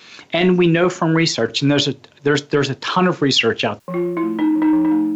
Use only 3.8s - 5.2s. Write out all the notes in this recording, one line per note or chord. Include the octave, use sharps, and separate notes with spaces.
F3
F4
F3
E4
A3
C#4 D#4
F3
D#4
F3
D#4
A3